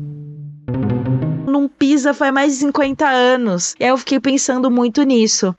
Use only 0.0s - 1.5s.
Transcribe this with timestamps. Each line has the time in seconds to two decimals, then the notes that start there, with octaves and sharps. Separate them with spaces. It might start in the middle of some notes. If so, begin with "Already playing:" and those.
Already playing: D3
0.68 B2
0.74 C3
0.83 G#2
0.90 B2
1.06 C3
1.22 D#3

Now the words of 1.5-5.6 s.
não pisa faz mais de 50 anos. E aí eu fiquei pensando muito nisso.